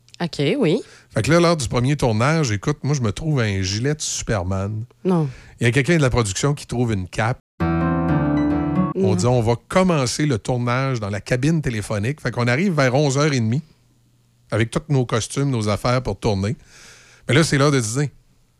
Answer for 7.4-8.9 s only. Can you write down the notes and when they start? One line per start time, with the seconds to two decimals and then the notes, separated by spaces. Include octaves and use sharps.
7.60 E2
7.81 C4
8.08 D2
8.25 B3
8.37 B5
8.50 E2
8.75 F#3